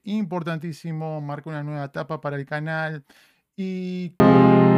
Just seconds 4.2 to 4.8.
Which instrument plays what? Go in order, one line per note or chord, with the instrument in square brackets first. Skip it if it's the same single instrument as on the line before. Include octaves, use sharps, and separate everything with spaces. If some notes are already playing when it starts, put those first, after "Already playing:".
Already playing: [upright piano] C3 F3 G#3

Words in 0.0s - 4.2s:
importantísimo, marca una nueva etapa para el canal y